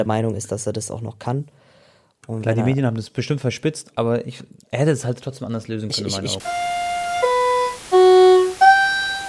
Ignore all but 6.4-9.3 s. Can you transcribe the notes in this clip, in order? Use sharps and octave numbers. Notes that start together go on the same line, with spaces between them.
F5
B4
F#4
G5